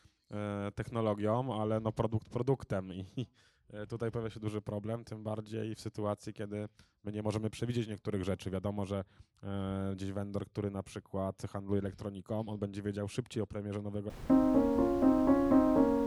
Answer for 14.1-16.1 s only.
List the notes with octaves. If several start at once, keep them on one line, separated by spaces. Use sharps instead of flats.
C4 D#4
A#3 C#4
C#4 F4
C4 D#4
C#4 F4
C4 D#4
A#3 C#4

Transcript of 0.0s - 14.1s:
e, technologią, ale no produkt produktem i e, tutaj pojawia się duży problem, tym bardziej w sytuacji, kiedy my nie możemy przewidzieć niektórych rzeczy. Wiadomo, że e, gdzieś vendor, który na przykład handluje elektroniką, on będzie wiedział szybciej o premierze nowego